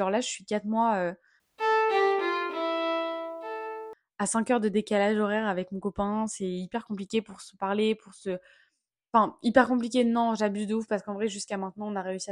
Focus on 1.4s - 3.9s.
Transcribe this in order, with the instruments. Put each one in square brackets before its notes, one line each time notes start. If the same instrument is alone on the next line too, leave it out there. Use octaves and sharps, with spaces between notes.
[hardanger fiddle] A4
G4
F4
E4
A4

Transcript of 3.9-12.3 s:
à 5 heures de décalage horaire avec mon copain, c'est hyper compliqué pour se parler, pour se Enfin, hyper compliqué, non, j'abuse de ouf parce qu'en vrai, jusqu'à maintenant, on a réussi